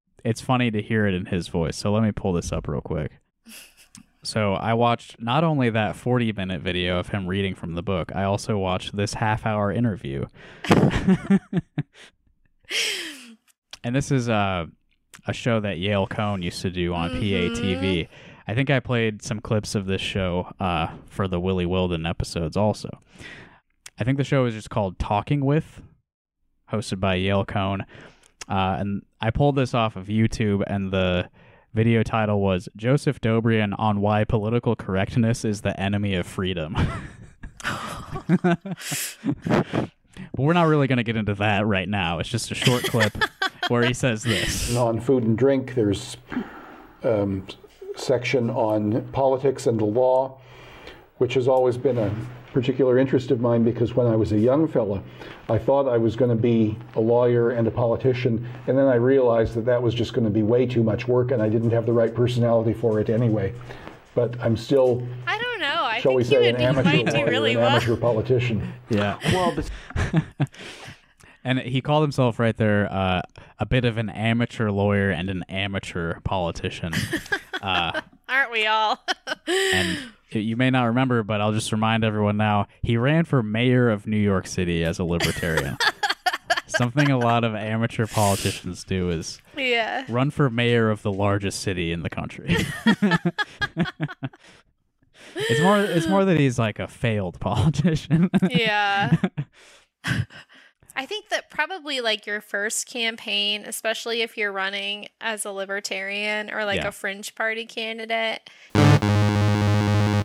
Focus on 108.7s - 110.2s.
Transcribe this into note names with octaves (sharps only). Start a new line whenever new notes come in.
G#2 D3
G#2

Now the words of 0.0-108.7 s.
it's funny to hear it in his voice. So let me pull this up real quick. So I watched not only that 40 minute video of him reading from the book, I also watched this half hour interview. and this is uh, a show that Yale Cohn used to do on PATV. I think I played some clips of this show uh, for the Willie Wilden episodes also. I think the show is just called Talking With, hosted by Yale Cohn. Uh, and I pulled this off of YouTube, and the video title was Joseph Dobrian on Why Political Correctness is the Enemy of Freedom. but we're not really going to get into that right now. It's just a short clip where he says this. on food and drink. There's um, section on politics and the law, which has always been a particular interest of mine because when I was a young fella, I thought I was going to be a lawyer and a politician, and then I realized that that was just going to be way too much work, and I didn't have the right personality for it anyway. But I'm still, I don't know. I shall we think you, say, would, an you amateur might do lawyer, really an well. amateur politician. Yeah. Well, but And he called himself right there uh, a bit of an amateur lawyer and an amateur politician. uh, Aren't we all? and you may not remember, but I'll just remind everyone now he ran for mayor of New York City as a libertarian. Something a lot of amateur politicians do is yeah. run for mayor of the largest city in the country. it's more it's more that he's like a failed politician. Yeah. I think that probably like your first campaign, especially if you're running as a libertarian or like Yeah. a fringe party candidate,